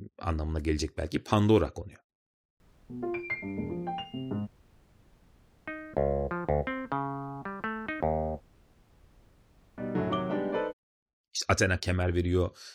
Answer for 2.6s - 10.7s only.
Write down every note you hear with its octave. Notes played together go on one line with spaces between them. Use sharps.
B2
F4
D7
C7
G2
E1
F3
G5
F7
C3
G#2
D#4
C#2
F3
D2
C4
C#3
G3
A3
D#4
D#2
B2 G3 D#4
F#2 A2 D3 F#3 A3
C3 D#3 F#3 C#5 D6 G7
G3 G#3 B3 D4 D#4 G4
D#4 A4 B4 C5 D5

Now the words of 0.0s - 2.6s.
anlamına gelecek belki Pandora konuyor.